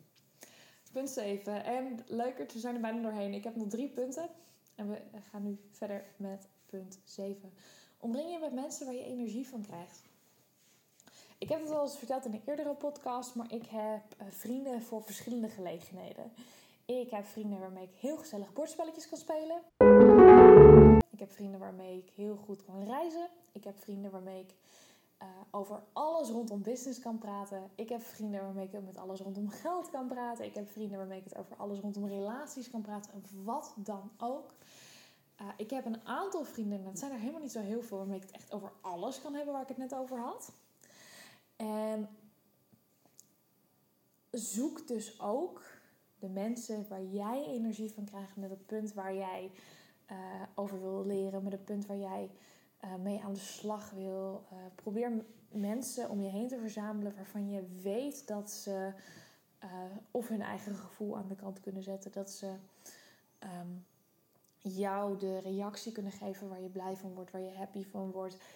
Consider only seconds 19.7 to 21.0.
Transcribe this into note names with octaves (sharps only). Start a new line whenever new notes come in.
G#3 B4
B3 A4
G#4
B3 F#4
G#4
F#3 A4
D2
A3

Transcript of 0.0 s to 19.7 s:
Punt 7. En leuker, we zijn er bijna doorheen. Ik heb nog drie punten. En we gaan nu verder met punt 7. Omring je met mensen waar je energie van krijgt. Ik heb het al eens verteld in een eerdere podcast, maar ik heb eh, vrienden voor verschillende gelegenheden. Ik heb vrienden waarmee ik heel gezellig bordspelletjes kan spelen.